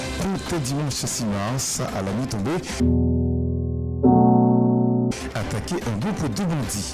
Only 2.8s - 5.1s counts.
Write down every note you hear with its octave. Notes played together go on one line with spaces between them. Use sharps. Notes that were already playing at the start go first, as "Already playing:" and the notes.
Already playing: E2 B2 F#3
B2 F#3 A3 C#4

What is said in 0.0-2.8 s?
ont dimanche 6 mars à la nuit tombée